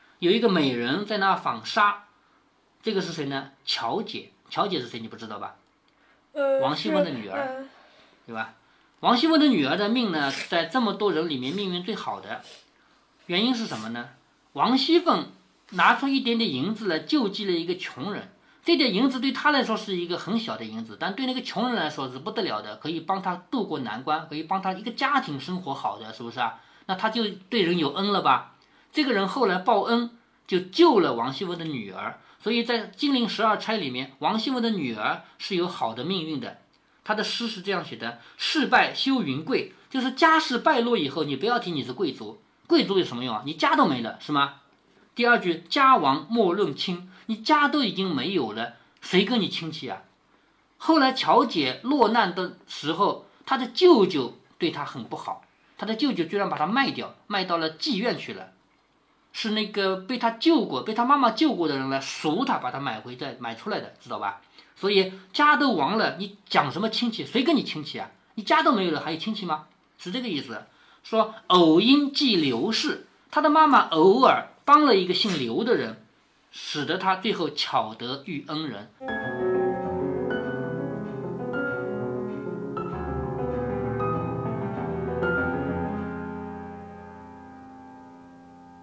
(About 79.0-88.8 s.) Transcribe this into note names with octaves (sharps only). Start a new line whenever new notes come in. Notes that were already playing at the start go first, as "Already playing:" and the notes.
Already playing: C4
A3 G#6
B2
F#3
C4
F#3
F2
C#3
B3
A3 F#6
C3
E3
C#4
G#3
C3
F3
B3
C#4 F6
B2
G#3
B2
G#3
C#3
F3
C#3
F3 E6
D2
C3
D2
B3
A#2
G3
A#2
E3 D#6
F2
C3
A3
G3
E2
B2
B3
F3 F6
F2
C#3
F2
G#3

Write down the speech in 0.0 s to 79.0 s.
有一个美人在那纺纱，这个是谁呢？乔姐，乔姐是谁？你不知道吧？呃，王熙凤的女儿，对吧？王熙凤的女儿的命呢，在这么多人里面命运最好的，原因是什么呢？王熙凤拿出一点点银子来救济了一个穷人，这点银子对她来说是一个很小的银子，但对那个穷人来说是不得了的，可以帮他渡过难关，可以帮他一个家庭生活好的，是不是啊？那他就对人有恩了吧？这个人后来报恩，就救了王熙凤的女儿，所以在金陵十二钗里面，王熙凤的女儿是有好的命运的。他的诗是这样写的：“事败休云贵，就是家世败落以后，你不要提你是贵族，贵族有什么用啊？你家都没了，是吗？”第二句：“家亡莫论亲，你家都已经没有了，谁跟你亲戚啊？”后来乔姐落难的时候，她的舅舅对她很不好，她的舅舅居然把她卖掉，卖到了妓院去了，是那个被她救过、被她妈妈救过的人来赎她，把她买回再买出来的，知道吧？所以家都亡了，你讲什么亲戚？谁跟你亲戚啊？你家都没有了，还有亲戚吗？是这个意思。说偶因寄刘氏，他的妈妈偶尔帮了一个姓刘的人，使得他最后巧得遇恩人。